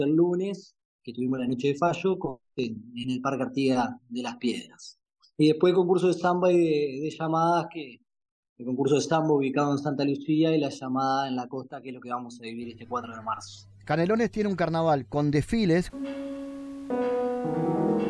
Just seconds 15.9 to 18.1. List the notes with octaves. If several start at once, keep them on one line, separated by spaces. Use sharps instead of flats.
C#4
B3
D#3
E3
F#3
G#3
A#3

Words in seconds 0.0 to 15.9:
el lunes, que tuvimos la noche de fallo, en, el Parque Artigas de las Piedras. Y después el concurso de samba y de, llamadas, que el concurso de samba ubicado en Santa Lucía y la llamada en la costa, que es lo que vamos a vivir este 4 de marzo. Canelones tiene un carnaval con desfiles,